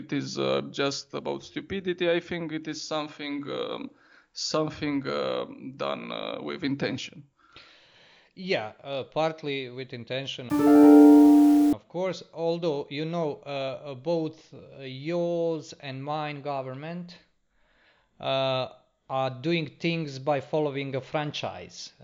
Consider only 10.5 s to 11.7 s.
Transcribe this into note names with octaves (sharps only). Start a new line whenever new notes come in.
D4
A4
F5
G5
A#4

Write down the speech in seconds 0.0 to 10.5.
it is uh, just about stupidity. I think it is something um, something uh, done uh, with intention. Yeah, uh, partly with intention,